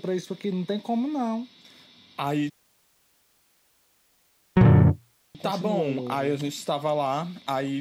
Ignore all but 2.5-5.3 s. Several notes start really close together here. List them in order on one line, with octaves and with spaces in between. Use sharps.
F#3 A#2 D3 F#2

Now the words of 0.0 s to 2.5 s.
pra isso aqui? Não tem como não. Aí